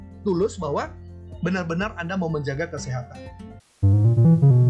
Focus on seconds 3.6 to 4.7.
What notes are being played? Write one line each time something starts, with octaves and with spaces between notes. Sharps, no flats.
G2
G#2
A#2
A#2
E3
C#3
B2